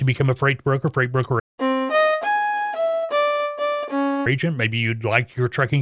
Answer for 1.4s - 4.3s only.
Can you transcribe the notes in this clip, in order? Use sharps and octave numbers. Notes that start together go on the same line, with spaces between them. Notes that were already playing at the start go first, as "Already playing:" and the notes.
C4
D#5
G#5
E5
D5
D5
C#4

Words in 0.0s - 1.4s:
become a freight broker, freight broker